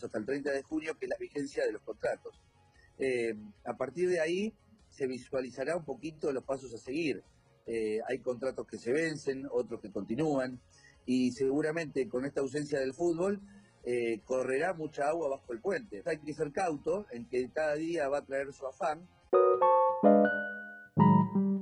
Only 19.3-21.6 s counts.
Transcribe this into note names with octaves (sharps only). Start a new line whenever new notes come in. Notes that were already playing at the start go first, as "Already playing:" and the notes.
F#4 A#4 B4 C#5 D#6
C5 A5 C#6
G#3 D4 B4 D5 D#5 F5
F#6
A2 D#3 F#3 G#3 A#5 B5
G3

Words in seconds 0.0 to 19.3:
hasta el 30 de junio, que es la vigencia de los contratos. Eh, a partir de ahí se visualizará un poquito los pasos a seguir. Eh, hay contratos que se vencen, otros que continúan, y seguramente con esta ausencia del fútbol correrá mucha agua bajo el puente. Hay que ser cauto en que cada día va a traer su afán,